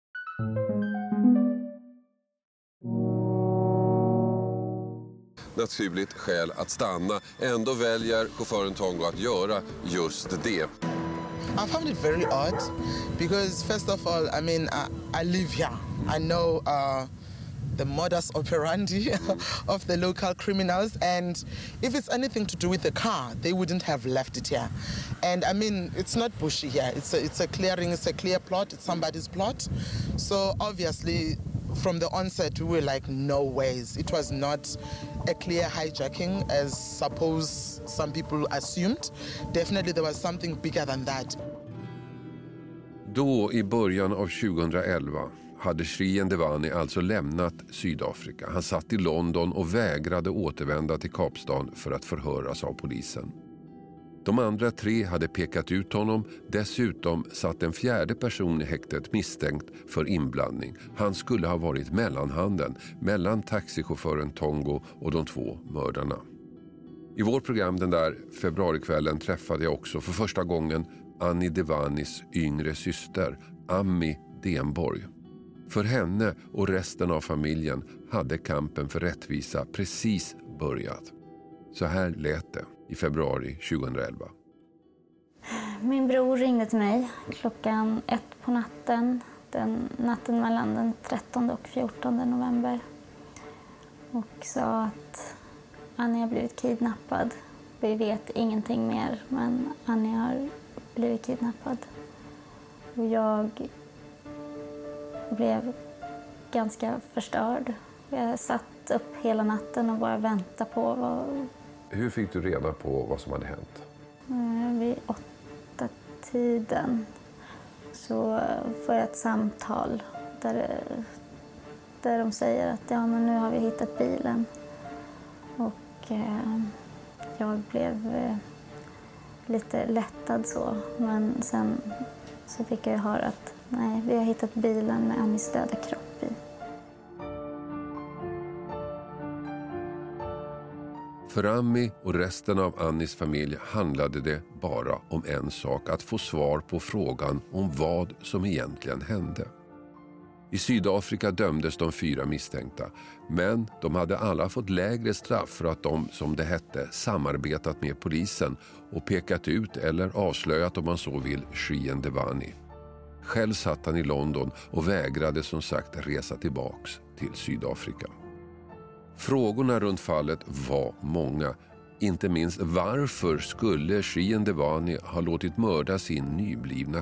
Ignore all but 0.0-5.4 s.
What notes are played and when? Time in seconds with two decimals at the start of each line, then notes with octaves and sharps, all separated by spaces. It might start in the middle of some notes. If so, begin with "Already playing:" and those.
0.15 F#6
0.27 E6
0.39 A2
0.56 C5
0.69 G#3
0.82 G6
0.94 F#5
1.12 G#3
1.24 B3
1.35 D5
2.84 A#2 D#3 F#3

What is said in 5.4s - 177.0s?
naturligt skäl att stanna. Ändå väljer chauffören Tongo att göra just det. I found it very odd because, first of all, I mean, I, I live here. I know uh, the modus operandi of the local criminals, and if it's anything to do with the car, they wouldn't have left it here. And I mean, it's not bushy here. It's a, it's a clearing. It's a clear plot. It's somebody's plot. So obviously, from the onset, we were like, no ways. It was not a clear hijacking, as suppose some people assumed. Definitely, there was something bigger than that. Då, i början av 2011, hade Shrien Devani alltså lämnat Sydafrika. Han satt i London och vägrade återvända till Kapstaden för att förhöras av polisen. De andra tre hade pekat ut honom. Dessutom satt en fjärde person i häktet misstänkt för inblandning. Han skulle ha varit mellanhanden mellan taxichauffören Tongo och de två mördarna. I vårt program den där februarikvällen träffade jag också för första gången Annie Devanis yngre syster, Ami Denborg. För henne och resten av familjen hade kampen för rättvisa precis börjat. Så här lät det i februari 2011. Min bror ringde till mig klockan ett på natten, den natten mellan den 13 och 14 november och sa att Annie har blivit kidnappad. Vi vet ingenting mer, men Annie har blivit kidnappad. Och jag blev ganska förstörd. Jag satt upp hela natten och bara väntade på vad... Hur fick du reda på vad som hade hänt? Mm, vid åtta tiden så får jag ett samtal där, där de säger att ja, men nu har vi hittat bilen. Och eh, jag blev eh, lite lättad så, men sen så fick jag höra att Nej, vi har hittat bilen med Annies döda kropp För Ami och resten av Annis familj handlade det bara om en sak. Att få svar på frågan om vad som egentligen hände. I Sydafrika dömdes de fyra misstänkta, men de hade alla fått lägre straff för att de, som det hette, samarbetat med polisen och pekat ut eller avslöjat, om man så vill, Shien Devani. Själv satt han i London och vägrade som sagt resa tillbaks till Sydafrika. Frågorna runt fallet var många. Inte minst varför skulle Shien Devani ha låtit mörda sin nyblivna